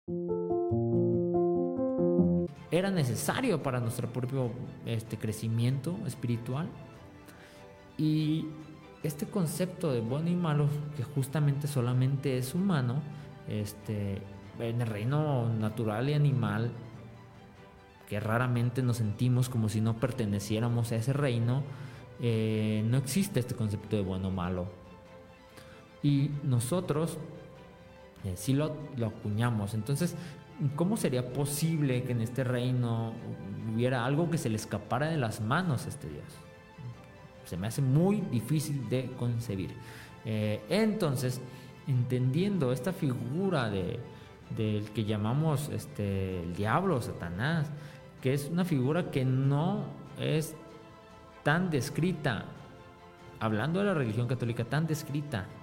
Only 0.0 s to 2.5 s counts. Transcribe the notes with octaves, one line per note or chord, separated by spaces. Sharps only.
F3
A4
F4
A#2
F3
F3
F4
C4
C4
F3
F2